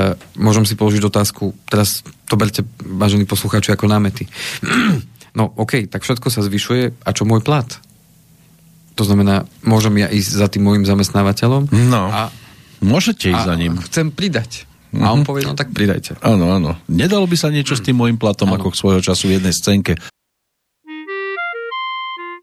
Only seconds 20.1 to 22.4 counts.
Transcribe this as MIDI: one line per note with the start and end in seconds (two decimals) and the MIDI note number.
20.87 21.02 63
21.07 21.34 67
21.37 21.49 77
21.54 21.67 70
21.71 22.15 84
22.18 22.34 65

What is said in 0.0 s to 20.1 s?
môžem si položiť otázku, teraz to berte, vážení poslucháči, ako námety. No OK, tak všetko sa zvyšuje. A čo môj plat? To znamená, môžem ja ísť za tým môjim zamestnávateľom no, a, môžete ísť a za ním. chcem pridať. Mm-hmm. A on mhm. povie, no tak pridajte. Áno, áno. Nedalo by sa niečo s tým môjim platom, ano. ako k svojho času v jednej scénke